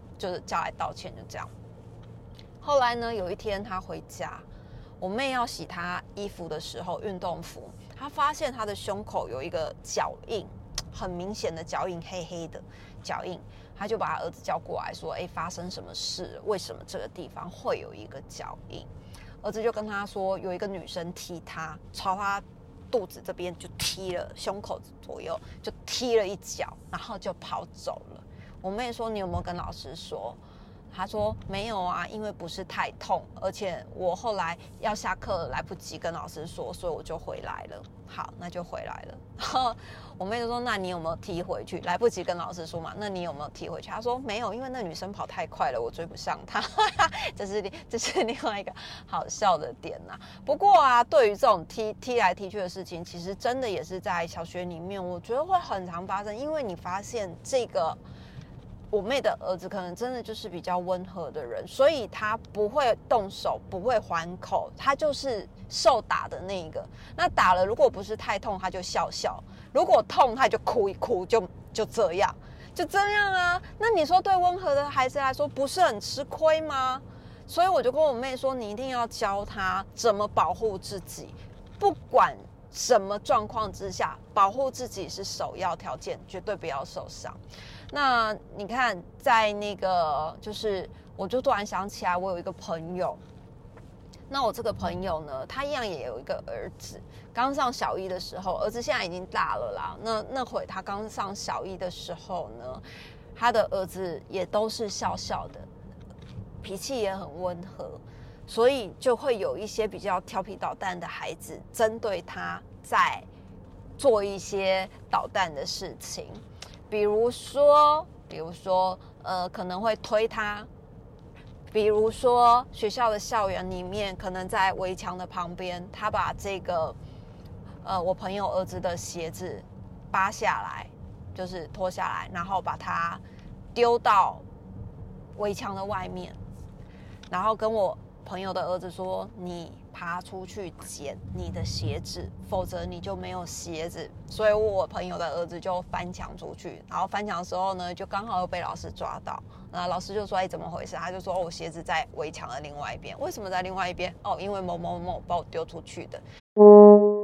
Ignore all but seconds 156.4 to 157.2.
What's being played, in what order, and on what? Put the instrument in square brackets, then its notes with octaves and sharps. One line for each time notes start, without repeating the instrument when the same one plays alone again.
[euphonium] G#3